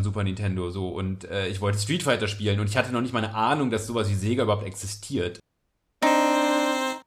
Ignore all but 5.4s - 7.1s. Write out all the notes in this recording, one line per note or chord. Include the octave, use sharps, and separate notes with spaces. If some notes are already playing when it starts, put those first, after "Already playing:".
C4 D4 D#4 C5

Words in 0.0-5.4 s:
Super Nintendo so und äh, ich wollte Street Fighter spielen und ich hatte noch nicht mal eine Ahnung, dass sowas wie Sega überhaupt existiert.